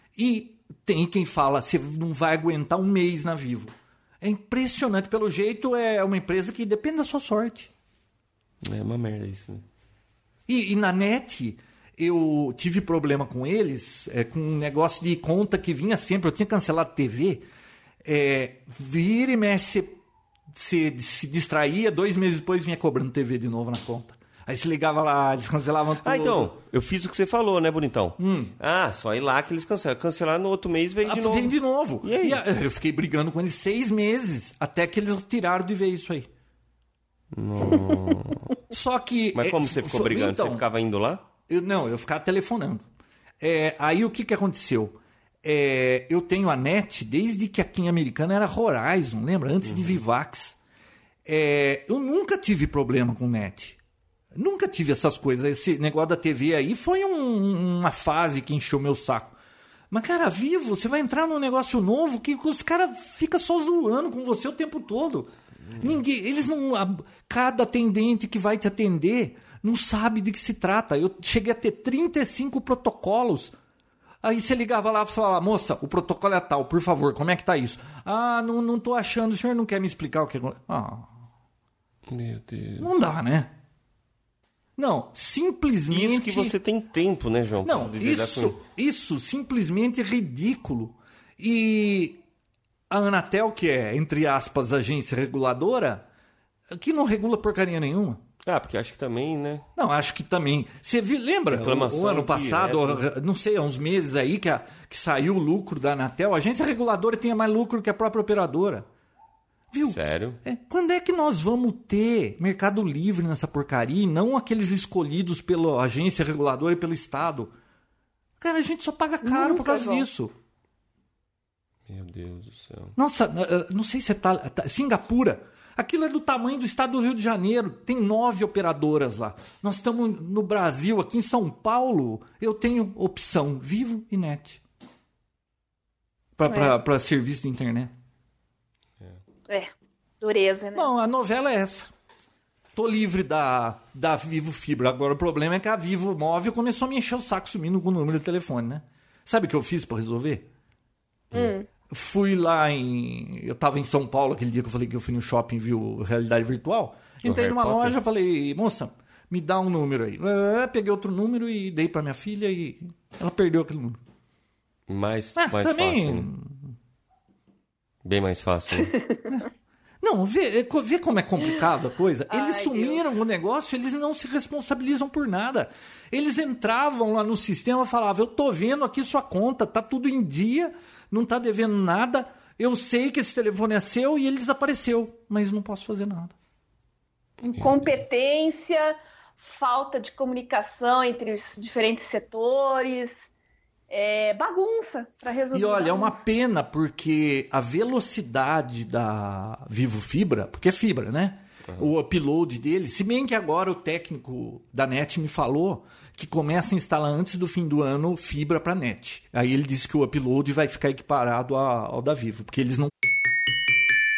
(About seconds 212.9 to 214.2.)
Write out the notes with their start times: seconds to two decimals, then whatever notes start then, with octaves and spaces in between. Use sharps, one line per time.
213.03 C#7
213.25 A#6
213.47 F#7
213.68 D7
213.89 A6